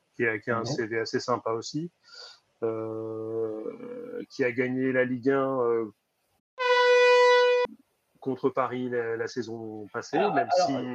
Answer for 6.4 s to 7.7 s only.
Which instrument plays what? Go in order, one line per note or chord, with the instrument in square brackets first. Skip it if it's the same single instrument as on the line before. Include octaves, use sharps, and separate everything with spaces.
[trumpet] B4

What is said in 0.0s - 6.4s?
qui a, qui a un CV assez sympa aussi. Euh, qui a gagné la Ligue 1 euh,